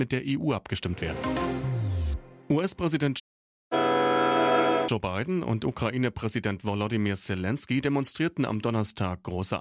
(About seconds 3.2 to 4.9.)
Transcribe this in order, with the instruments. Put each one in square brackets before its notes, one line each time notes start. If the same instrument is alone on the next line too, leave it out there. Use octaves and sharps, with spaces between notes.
[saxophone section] G2 C#3 B3 E4